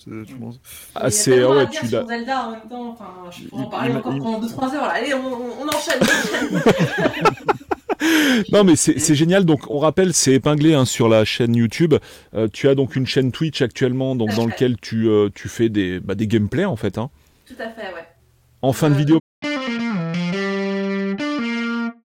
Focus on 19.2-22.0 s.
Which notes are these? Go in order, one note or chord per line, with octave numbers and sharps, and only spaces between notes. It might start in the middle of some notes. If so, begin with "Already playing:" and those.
D4
C4
A#3
A#3
E3
F3
G3
D4
A#3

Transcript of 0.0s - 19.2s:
c'est- tu penses. Ah, Il y a c'est ouais, tu sur l'as. Zelda en même temps. Enfin, je pourrais en parler il- encore il- pendant 2-3 heures. Là. Allez, on, enchaîne. on enchaîne. Non mais c'est c'est génial. Donc on rappelle, c'est épinglé hein, sur la chaîne YouTube. Euh, tu as donc une chaîne Twitch actuellement, donc dans lequel tu euh, tu fais des bah, des gameplays en fait. Hein. Tout à fait, ouais. En fin de Euh, vidéo